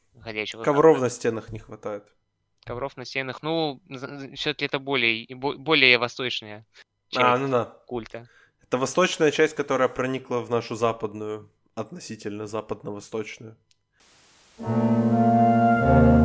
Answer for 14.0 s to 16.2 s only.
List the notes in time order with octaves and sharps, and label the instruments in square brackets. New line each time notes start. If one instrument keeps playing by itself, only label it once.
[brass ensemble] D2 F#3 [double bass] A#2 A3
[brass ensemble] F5
[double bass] D#2 C3